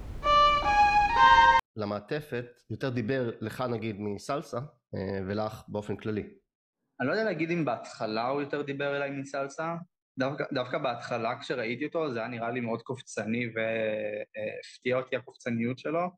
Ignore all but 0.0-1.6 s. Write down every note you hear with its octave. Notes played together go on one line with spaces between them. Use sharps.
D5
G#5
C5 A#5